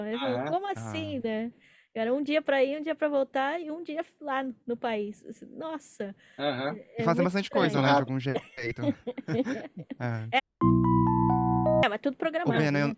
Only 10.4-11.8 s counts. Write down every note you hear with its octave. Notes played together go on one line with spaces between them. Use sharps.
C2 B2 F#3 B3 E4 C6
B5
A5
F#5
D#5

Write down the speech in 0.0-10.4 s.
Ah, Como assim, ah. né? Era um dia para ir, um dia para voltar e um dia lá no país. Nossa. Uhum. É Fazem bastante estranho. coisa, né? De algum jeito. é.